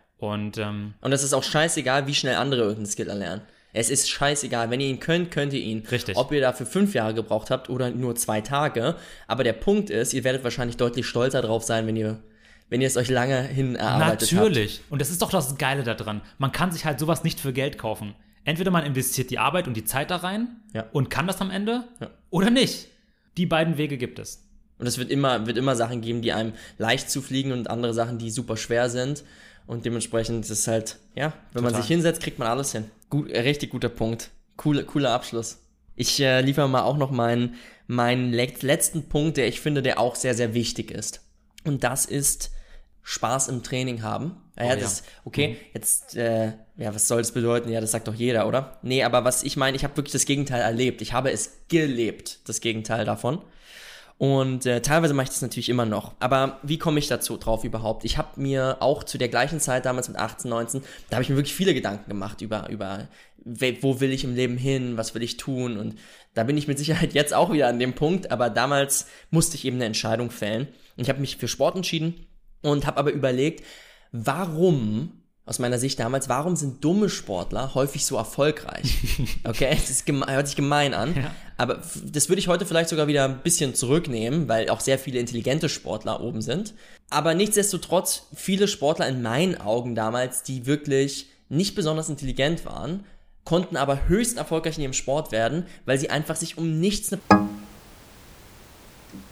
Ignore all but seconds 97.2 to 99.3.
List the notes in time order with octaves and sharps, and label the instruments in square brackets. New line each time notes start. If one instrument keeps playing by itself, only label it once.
[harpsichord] G#2 G#5 D#6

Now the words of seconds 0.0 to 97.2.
Und ähm, Und es ist auch scheißegal, wie schnell andere irgendeinen Skill erlernen. Es ist scheißegal. Wenn ihr ihn könnt, könnt ihr ihn. Richtig. Ob ihr dafür fünf Jahre gebraucht habt oder nur zwei Tage. Aber der Punkt ist, ihr werdet wahrscheinlich deutlich stolzer drauf sein, wenn ihr, wenn ihr es euch lange hin erarbeitet habt. Natürlich. Und das ist doch das Geile daran. Man kann sich halt sowas nicht für Geld kaufen. Entweder man investiert die Arbeit und die Zeit da rein Ja. und kann das am Ende Ja. oder nicht. Die beiden Wege gibt es. Und es wird immer, wird immer Sachen geben, die einem leicht zufliegen und andere Sachen, die super schwer sind. Und dementsprechend ist es halt, ja, wenn man Total. sich hinsetzt, kriegt man alles hin. Gut, äh, richtig guter Punkt. Coole, cooler Abschluss. Ich äh, liefere mal auch noch meinen, meinen le letzten Punkt, der ich finde, der auch sehr, sehr wichtig ist. Und das ist Spaß im Training haben. Ja, Oh ja, ja. das, okay, jetzt, äh, ja, was soll das bedeuten? Ja, das sagt doch jeder, oder? Nee, aber was ich meine, ich habe wirklich das Gegenteil erlebt. Ich habe es gelebt, das Gegenteil davon. Und äh, teilweise mache ich das natürlich immer noch. Aber wie komme ich dazu drauf überhaupt? Ich habe mir auch zu der gleichen Zeit, damals mit 18, 19, da habe ich mir wirklich viele Gedanken gemacht über, über wo will ich im Leben hin, was will ich tun. Und da bin ich mit Sicherheit jetzt auch wieder an dem Punkt. Aber damals musste ich eben eine Entscheidung fällen. Und ich habe mich für Sport entschieden und habe aber überlegt, warum aus meiner Sicht damals, warum sind dumme Sportler häufig so erfolgreich? Okay, das hört sich gemein an, ja. aber das würde ich heute vielleicht sogar wieder ein bisschen zurücknehmen, weil auch sehr viele intelligente Sportler oben sind. Aber nichtsdestotrotz, viele Sportler in meinen Augen damals, die wirklich nicht besonders intelligent waren, konnten aber höchst erfolgreich in ihrem Sport werden, weil sie einfach sich um nichts eine